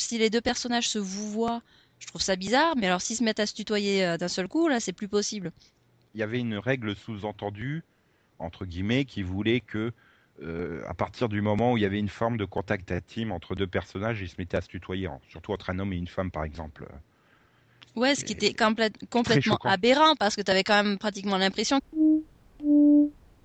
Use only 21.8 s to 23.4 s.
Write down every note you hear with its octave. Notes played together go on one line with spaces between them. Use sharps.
D#4
D4